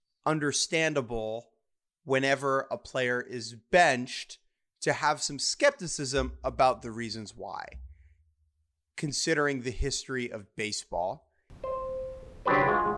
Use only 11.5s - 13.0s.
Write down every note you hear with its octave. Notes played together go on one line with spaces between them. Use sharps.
C5
C#3 F#3 D4 G4 B4 C5
G#3 F4 F#4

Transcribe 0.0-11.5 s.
understandable whenever a player is benched to have some skepticism about the reasons why, considering the history of baseball